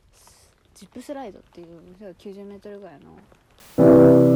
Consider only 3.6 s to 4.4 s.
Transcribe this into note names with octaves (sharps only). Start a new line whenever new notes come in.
C3 E3 B4 D5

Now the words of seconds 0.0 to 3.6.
ジップスライドっていう9 0ルぐらいの